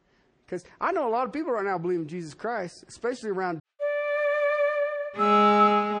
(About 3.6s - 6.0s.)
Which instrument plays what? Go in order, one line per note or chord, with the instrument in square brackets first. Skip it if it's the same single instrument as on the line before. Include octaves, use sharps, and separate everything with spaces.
[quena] D5
[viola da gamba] G#3 G#4 [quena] E6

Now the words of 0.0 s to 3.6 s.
Because I know a lot of people right now believe in Jesus Christ, especially around